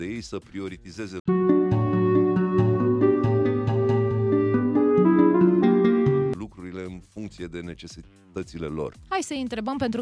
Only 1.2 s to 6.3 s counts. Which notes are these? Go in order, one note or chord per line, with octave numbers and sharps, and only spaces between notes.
F#3 F#4
D4
A2
F#3
D4
F#3
A2
B3
D4 G4
A2
B3
A2
A2
A2
D4
B3
D4 G#4
F#3
E4
D4
F4
F#3
A#3 G4
A#3
C#3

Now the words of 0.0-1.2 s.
ei, să prioritizeze